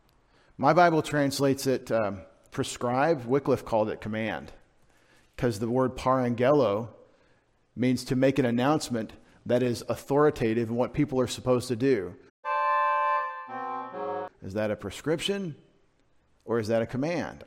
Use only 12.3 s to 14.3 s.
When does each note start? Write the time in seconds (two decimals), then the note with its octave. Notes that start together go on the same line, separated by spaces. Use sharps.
12.45 C5 D5 A5
13.48 B2 C4
13.92 G#2 F#3